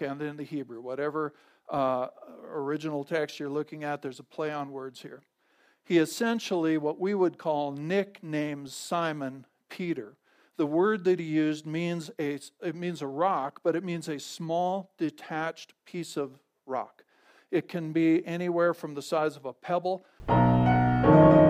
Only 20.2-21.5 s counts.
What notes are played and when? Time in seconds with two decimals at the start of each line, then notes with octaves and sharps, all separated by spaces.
20.28 B1 B2 A#5
20.66 F#5
21.03 F#1 F2 D#3 C#5
21.13 D#5
21.22 C#5
21.31 D#5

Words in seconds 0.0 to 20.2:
and in the Hebrew. Whatever uh, original text you're looking at, there's a play on words here. He essentially, what we would call, nicknames Simon Peter. The word that he used means a, it means a rock, but it means a small, detached piece of rock. It can be anywhere from the size of a pebble